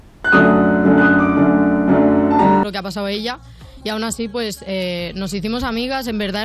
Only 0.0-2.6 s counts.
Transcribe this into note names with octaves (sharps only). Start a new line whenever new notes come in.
F#6
F#2 D3 F#3 A3 D4 D#6
F#2 D3 F#3 A3 D4
F#6
D#6
D6
F#2 D3 F#3 A3 D4
F#2 D3 F#3 A3 D4
A5
D3 G3 A#5